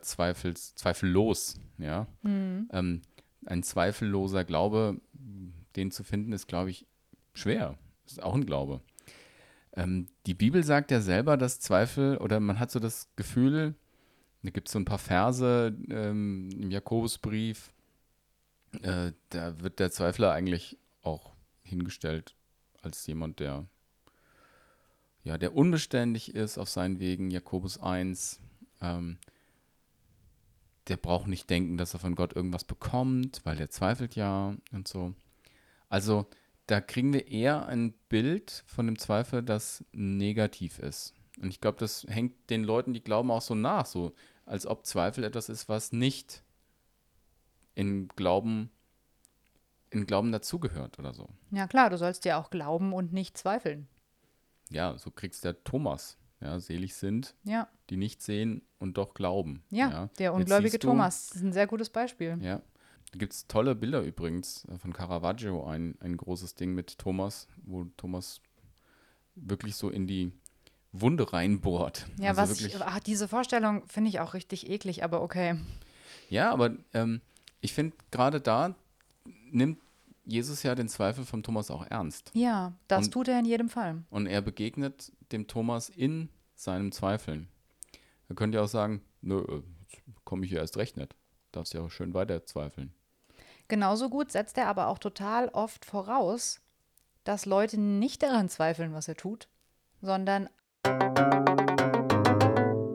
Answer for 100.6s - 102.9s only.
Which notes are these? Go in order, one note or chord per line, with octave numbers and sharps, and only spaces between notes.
C3 G3
G3
C#3 F#3
G3
F#3
G3
F#3
C3 F#3
A#3
G#2 A#3
G#2 B3
A2 C4
B3